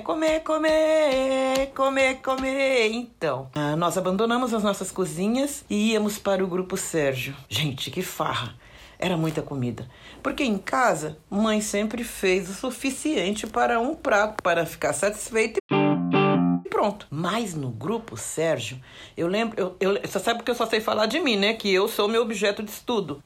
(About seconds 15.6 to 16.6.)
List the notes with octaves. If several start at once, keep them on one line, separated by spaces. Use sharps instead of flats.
D3 G3 D4 G4
F2
D3 G3 D4 G4
F2